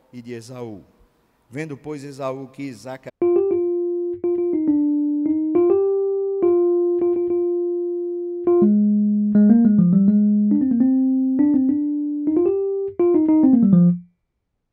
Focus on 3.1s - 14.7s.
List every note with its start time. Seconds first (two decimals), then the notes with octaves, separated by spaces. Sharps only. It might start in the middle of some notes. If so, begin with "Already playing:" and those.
3.22 F4
3.36 G4
3.51 F4
4.24 F4
4.38 F4
4.53 D#4
4.68 D4
5.26 D#4
5.55 F4
5.70 G4
6.43 F4
7.01 F4
7.16 F4
7.30 F4
8.47 F4
8.62 G#3
9.35 G#3
9.50 A#3
9.64 G#3
9.79 F3
9.93 G3
10.08 G#3
10.51 D4
10.61 C4
10.71 A#3
10.81 C4
11.39 D4
11.54 C4
11.69 D4
12.27 D#4
12.37 F4
12.46 G4
13.00 F4
13.14 D#4
13.29 D#4
13.43 C4
13.53 A#3
13.63 G3
13.73 F3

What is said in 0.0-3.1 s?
e de Esaú. Vendo, pois, Esaú que Isaac